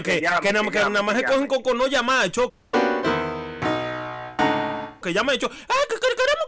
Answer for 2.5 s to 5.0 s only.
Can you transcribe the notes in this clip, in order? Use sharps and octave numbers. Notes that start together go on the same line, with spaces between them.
A#3 B3 C#4 D4 F#4 G4
E2 D#3 E4 C5
B1 D#4
C#2 A2 D3 D#4 F#5 A#5